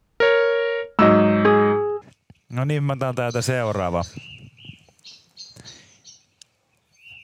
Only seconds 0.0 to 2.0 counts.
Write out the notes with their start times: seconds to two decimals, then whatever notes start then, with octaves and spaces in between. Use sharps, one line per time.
0.20 A#4 C#5
0.99 G#2 F#3 D#5 E6
1.45 G#4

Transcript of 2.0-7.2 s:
No niin, mä otan täältä seuraava.